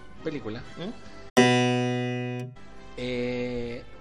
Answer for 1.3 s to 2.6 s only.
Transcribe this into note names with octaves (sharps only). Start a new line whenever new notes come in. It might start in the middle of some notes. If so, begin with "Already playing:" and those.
B2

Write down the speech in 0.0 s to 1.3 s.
película ¿Mm?